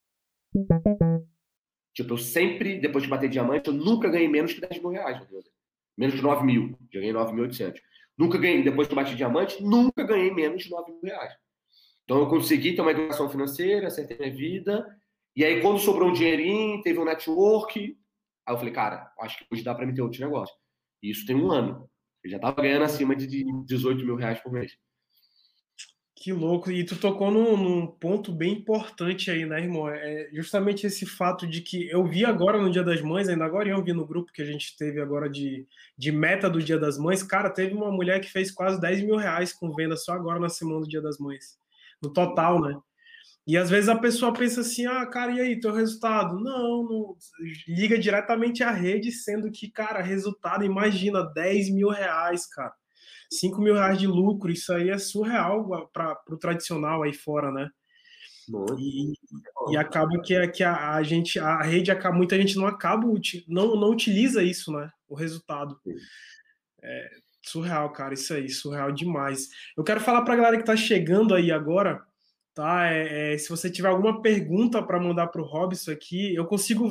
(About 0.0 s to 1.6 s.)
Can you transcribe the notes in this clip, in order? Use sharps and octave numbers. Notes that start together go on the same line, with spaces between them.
G3
E3
G#3
E3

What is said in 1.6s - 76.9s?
Tipo, eu sempre, depois de bater diamante, eu nunca ganhei menos que 10 mil reais. Menos de 9 mil. Já ganhei 9.800. Nunca ganhei, depois eu bati diamante, nunca ganhei menos de 9 mil reais. Então eu consegui ter uma educação financeira, acertei minha vida. E aí, quando sobrou um dinheirinho, teve um network. Aí eu falei, cara, acho que hoje dá para me ter outro negócio. E isso tem um ano. Eu já estava ganhando acima de 18 mil reais por mês. Que louco. E tu tocou num, num, ponto bem importante aí, né, irmão? É justamente esse fato de que eu vi agora no Dia das Mães, ainda agora eu vi no grupo que a gente teve agora de, de meta do Dia das Mães. Cara, teve uma mulher que fez quase 10 mil reais com venda só agora na semana do Dia das Mães. No total, né? E às vezes a pessoa pensa assim, ah, cara, e aí, teu resultado? Não, não. Liga diretamente à rede, sendo que, cara, resultado, imagina, 10 mil reais, cara. 5 mil reais de lucro, isso aí é surreal para o tradicional aí fora, né? E, e, acaba que, que a, a, gente, a rede acaba, muita gente não acaba, não, não utiliza isso, né? O resultado. É surreal, cara, isso aí, surreal demais. Eu quero falar para a galera que está chegando aí agora tá? É, é, se você tiver alguma pergunta para mandar para o Robson aqui, eu consigo